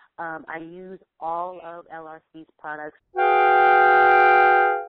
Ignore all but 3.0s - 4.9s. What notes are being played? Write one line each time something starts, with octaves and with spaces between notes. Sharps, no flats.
F#4 G#4 B4 F5 G5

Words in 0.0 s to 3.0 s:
Um, I use all of LRC's products.